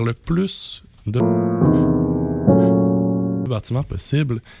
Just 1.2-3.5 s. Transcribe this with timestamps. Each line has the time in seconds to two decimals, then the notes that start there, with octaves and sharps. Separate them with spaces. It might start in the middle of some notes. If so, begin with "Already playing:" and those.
Already playing: A2 F3 A#3
1.61 E2 C3 D#3
2.47 A#2 F#3 A3 C#4